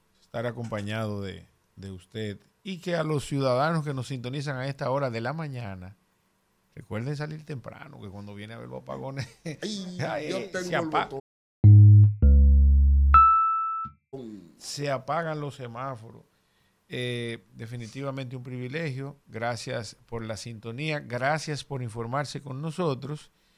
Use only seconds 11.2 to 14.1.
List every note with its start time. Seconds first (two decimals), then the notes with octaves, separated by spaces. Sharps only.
11.64 G#2
12.22 C#2
13.14 E6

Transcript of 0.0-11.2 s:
estar acompañado de, de, usted y que a los ciudadanos que nos sintonizan a esta hora de la mañana recuerden salir temprano, que cuando viene a ver los apagones Ay, se,